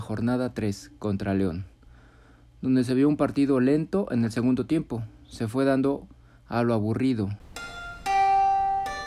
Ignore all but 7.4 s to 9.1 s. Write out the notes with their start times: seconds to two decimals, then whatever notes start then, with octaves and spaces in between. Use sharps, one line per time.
7.56 F5
8.06 G4
8.86 D5